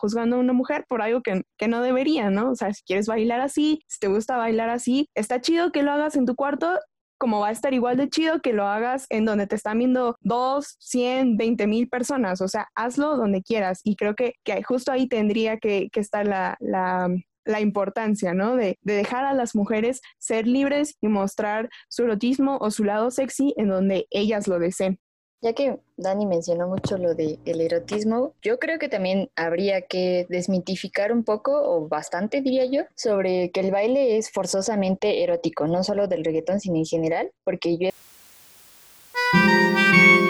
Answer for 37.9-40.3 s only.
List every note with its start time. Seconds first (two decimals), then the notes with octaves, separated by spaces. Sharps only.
39.16 B4
39.33 F3 G3 G#3 G4
39.47 A#5
39.75 G4
39.93 F3 G3 C#6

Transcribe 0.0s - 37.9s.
juzgando a una mujer por algo que, que no debería, ¿no? O sea, si quieres bailar así, si te gusta bailar así, está chido que lo hagas en tu cuarto como va a estar igual de chido que lo hagas en donde te están viendo dos, cien, veinte mil personas. O sea, hazlo donde quieras. Y creo que, que justo ahí tendría que, que estar la, la, la importancia, ¿no? De, de, dejar a las mujeres ser libres y mostrar su erotismo o su lado sexy en donde ellas lo deseen. Ya que Dani mencionó mucho lo de el erotismo. Yo creo que también habría que desmitificar un poco, o bastante diría yo, sobre que el baile es forzosamente erótico, no solo del reggaetón, sino en general, porque yo he